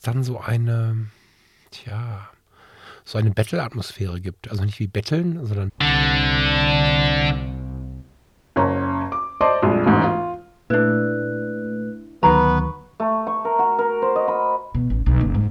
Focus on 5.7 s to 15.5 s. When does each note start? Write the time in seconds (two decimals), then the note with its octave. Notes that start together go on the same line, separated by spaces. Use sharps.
5.81 C2 D3
8.56 F#1 C#4 A#5
9.12 D6
9.41 C5 D5 D#5 A5 C6 D6
9.62 A#1 F2 G3 G#3
9.86 E1 A1 G#2
10.03 F4
10.70 A#2 A3 D4 E4 B4 F#6
12.23 D2 D#3 F#3 B3 B4 A#5 C#6
13.00 A3
13.27 C#6
13.45 A#4
13.59 F#4
13.79 A#4
14.02 C5
14.16 D#5
14.28 B5
14.75 B2
14.90 A1
15.06 B1
15.21 F#1
15.35 G#2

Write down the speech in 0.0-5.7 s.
dann so eine, tja, so eine Battle-Atmosphäre gibt. Also nicht wie Betteln, sondern